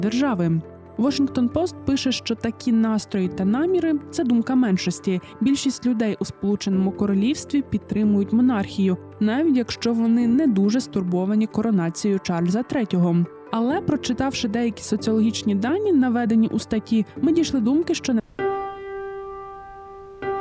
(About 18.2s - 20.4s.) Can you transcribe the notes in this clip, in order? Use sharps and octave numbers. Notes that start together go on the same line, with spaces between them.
G4
G4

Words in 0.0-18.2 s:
держави. Washington Post пише, що такі настрої та наміри це думка меншості. Більшість людей у Сполученому Королівстві підтримують монархію, навіть якщо вони не дуже стурбовані коронацією Чарльза III. Але прочитавши деякі соціологічні дані, наведені у статті, ми дійшли думки, що не